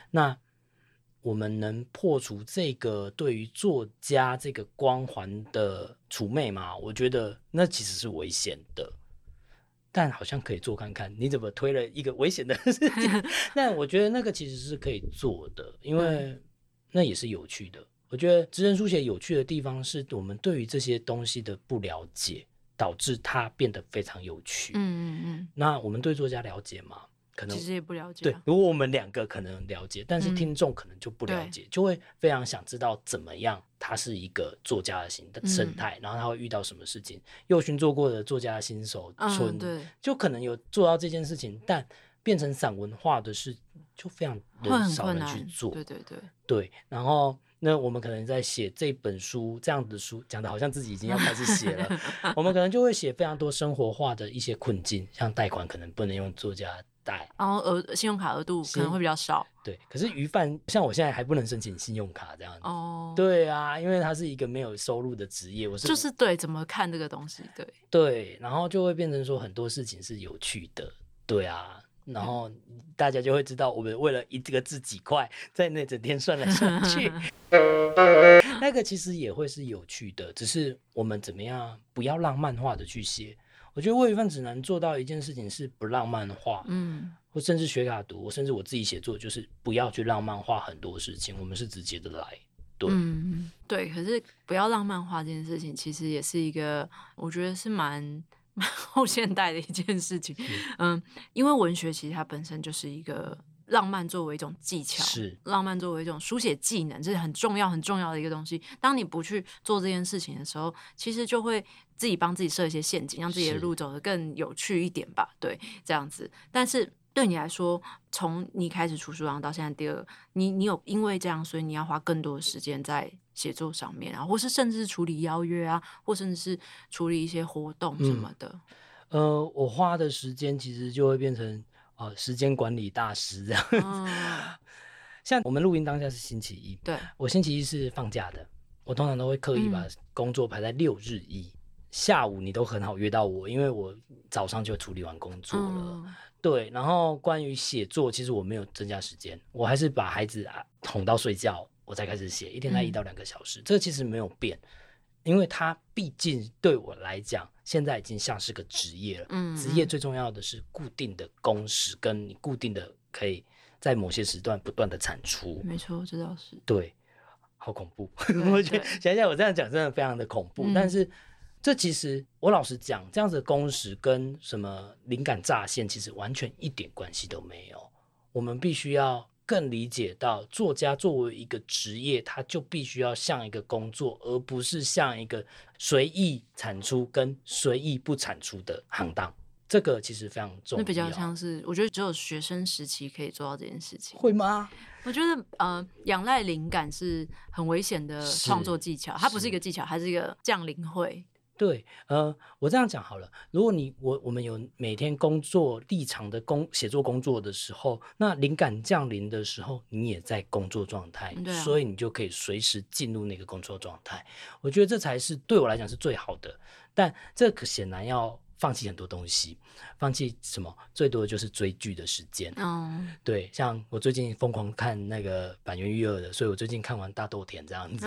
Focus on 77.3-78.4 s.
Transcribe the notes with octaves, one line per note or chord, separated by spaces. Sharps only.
F3
D#3
F#3
F3
D#3
F3